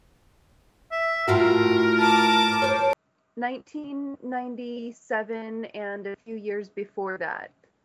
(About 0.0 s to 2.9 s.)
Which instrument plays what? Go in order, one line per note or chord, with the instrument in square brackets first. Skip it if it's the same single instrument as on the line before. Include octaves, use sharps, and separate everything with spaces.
[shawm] E5
[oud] A2 F4 F#4 [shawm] A#4
[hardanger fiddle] A5 D6
[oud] C5 C#5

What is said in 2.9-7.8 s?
1997 and a few years before that,